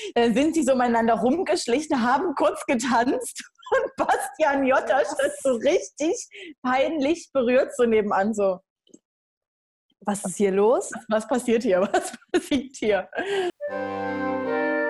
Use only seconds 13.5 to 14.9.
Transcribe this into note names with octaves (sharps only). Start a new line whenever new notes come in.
D5
G2 C5
C4
C5
D#3 A#4 D5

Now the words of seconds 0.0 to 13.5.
Dann sind sie so miteinander rumgeschlichen, haben kurz getanzt und Bastian Jotta stand so richtig peinlich berührt so nebenan so. Was ist hier los? Was, was passiert hier? Was passiert hier?